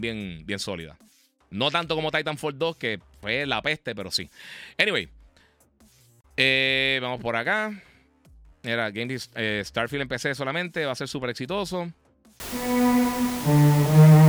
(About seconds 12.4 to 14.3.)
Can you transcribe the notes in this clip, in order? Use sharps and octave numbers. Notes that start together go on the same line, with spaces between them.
B3
D3
D#3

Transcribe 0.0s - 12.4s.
bien, bien sólidas. No tanto como Titanfall 2, que fue la peste, pero sí. Anyway, eh, vamos por acá. Era Game eh, Starfield en PC solamente, va a ser súper exitoso.